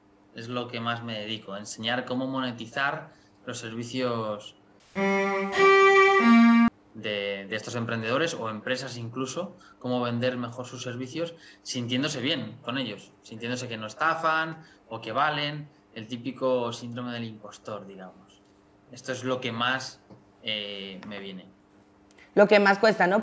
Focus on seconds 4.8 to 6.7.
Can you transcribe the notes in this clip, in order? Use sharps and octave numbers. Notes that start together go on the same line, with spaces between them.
G3
G4
A#3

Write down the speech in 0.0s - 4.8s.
Es lo que más me dedico, enseñar cómo monetizar los servicios